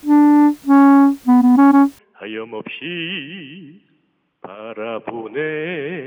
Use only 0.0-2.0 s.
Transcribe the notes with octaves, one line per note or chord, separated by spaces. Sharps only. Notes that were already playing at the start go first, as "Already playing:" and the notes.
D4
C#4
B3
B3
C#4
C#4